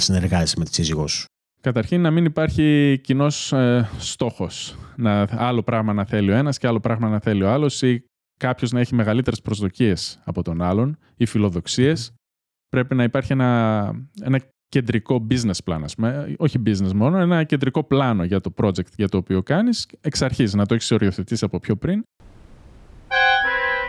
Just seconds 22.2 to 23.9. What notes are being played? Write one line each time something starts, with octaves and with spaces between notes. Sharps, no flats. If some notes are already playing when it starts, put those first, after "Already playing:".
C5 F#5 G5 G#6
C4 B4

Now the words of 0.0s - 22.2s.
συνεργάζεσαι με τη σύζυγός σου; Καταρχήν να μην υπάρχει κοινός ε, στόχος. Άλλο πράγμα να θέλει ο ένας και άλλο πράγμα να θέλει ο άλλος, ή κάποιος να έχει μεγαλύτερες προσδοκίες από τον άλλον ή φιλοδοξίες. πρέπει να υπάρχει ένα, ένα κεντρικό business plan, ας πούμε. όχι business μόνο, ένα κεντρικό πλάνο για το project για το οποίο κάνεις, εξ αρχής να το έχεις οριοθετήσει από πιο πριν